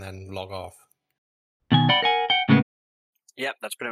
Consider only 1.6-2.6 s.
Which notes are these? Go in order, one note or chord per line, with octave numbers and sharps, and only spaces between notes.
B2 D#3 G#5
D5 F#5 G5 B5
A#4 F#5 G#5
F#5 G5
A2 C#3 G#3 A#3 B3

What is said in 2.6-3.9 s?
Yep, that's pretty